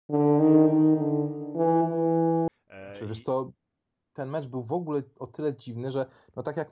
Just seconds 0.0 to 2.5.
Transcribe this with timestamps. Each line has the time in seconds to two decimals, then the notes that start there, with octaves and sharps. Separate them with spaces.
0.10 D3
0.39 D#3
0.68 D#3
0.97 D3
1.55 E3
1.84 E3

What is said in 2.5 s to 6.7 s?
E, Czy wiesz i- co, ten mecz był w ogóle o tyle dziwny, że no tak jak